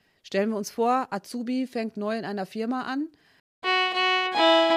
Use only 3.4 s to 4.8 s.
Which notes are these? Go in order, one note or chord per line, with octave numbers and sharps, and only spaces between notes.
F#4
F#4
E4 G#5